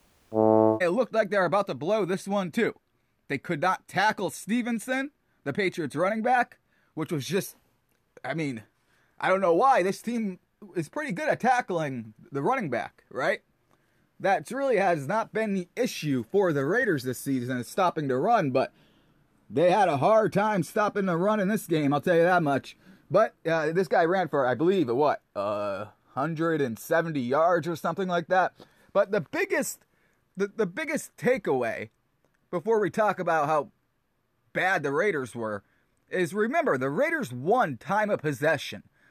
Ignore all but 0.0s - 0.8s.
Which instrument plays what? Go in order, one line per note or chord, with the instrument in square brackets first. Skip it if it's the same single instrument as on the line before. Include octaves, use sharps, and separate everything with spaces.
[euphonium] A2